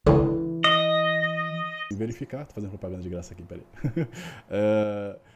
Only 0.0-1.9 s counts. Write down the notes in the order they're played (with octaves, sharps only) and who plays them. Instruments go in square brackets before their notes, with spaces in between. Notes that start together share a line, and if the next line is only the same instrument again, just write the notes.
[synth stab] C#2 D3 [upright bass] E3
[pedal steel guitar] D#5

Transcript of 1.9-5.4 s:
verificar. Tô fazendo propaganda de graça aqui, peraí. é,